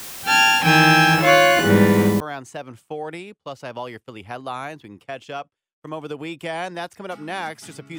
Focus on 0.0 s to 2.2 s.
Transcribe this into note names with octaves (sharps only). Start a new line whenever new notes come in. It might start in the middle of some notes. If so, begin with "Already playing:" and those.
G5 A5 F6 G#6
D#3 E3 G5 G#5 E6
F4 C#5 F5 F#6
E2 G#2 G3 B4